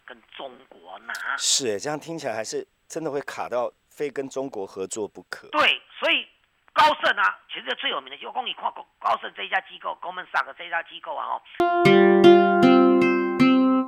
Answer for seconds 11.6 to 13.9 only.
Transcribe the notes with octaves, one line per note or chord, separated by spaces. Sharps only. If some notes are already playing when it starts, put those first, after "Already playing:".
Already playing: F4
G3
F4
C4
C5
C4